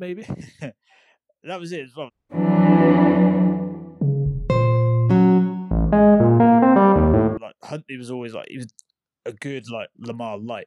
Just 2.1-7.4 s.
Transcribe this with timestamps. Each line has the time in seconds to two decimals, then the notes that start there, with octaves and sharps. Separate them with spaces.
2.32 F2 E3 F#3 D4
4.01 C#3
4.26 E1
4.50 A#2 C5
5.09 F#3 C#4
5.71 A1
5.92 G#3
6.20 A#2
6.40 A#3
6.62 C4
6.76 G3
6.96 D#2
7.13 A2